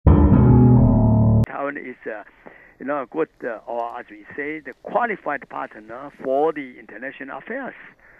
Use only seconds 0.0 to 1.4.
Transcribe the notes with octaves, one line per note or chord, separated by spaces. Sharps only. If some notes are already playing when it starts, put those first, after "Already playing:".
C#2 G2 D3 F3
B2 G#3 C#4
D1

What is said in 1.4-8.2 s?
Taiwan is a you know, good, uh, or as we say, the qualified partner for the international affairs.